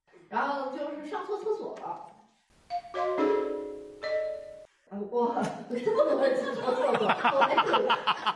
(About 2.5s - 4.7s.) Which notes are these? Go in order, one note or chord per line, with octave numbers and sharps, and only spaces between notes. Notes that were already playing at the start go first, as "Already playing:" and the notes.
F5
F#4 C#5 D#5 F5 C6
C#4 D#4 G#4 A4 C5 D5
A4 D5 D#5